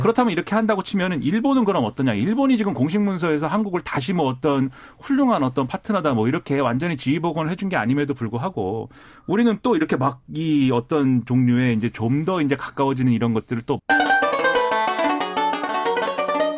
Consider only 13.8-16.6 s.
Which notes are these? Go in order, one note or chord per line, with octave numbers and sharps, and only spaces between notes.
D4 G5
F#5
A3
G5
E3 D5
C#5
E3
C5
A3 B4
A3
A3 F#4
E4
D4
F#4
F#3 G#4
D4 A4
D4 G#4
F#4
A3
F#4
F#3 A#4
B4
A3
C#5
F#3 D5
D5
D4
D#5